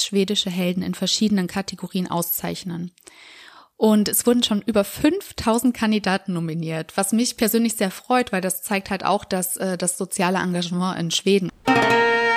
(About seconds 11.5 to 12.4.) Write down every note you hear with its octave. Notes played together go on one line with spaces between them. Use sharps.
C4 A#4
A#3
A3
A#3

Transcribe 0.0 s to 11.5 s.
schwedische Helden in verschiedenen Kategorien auszeichnen. Und es wurden schon über 5000 Kandidaten nominiert, was mich persönlich sehr freut, weil das zeigt halt auch, dass äh, das soziale Engagement in Schweden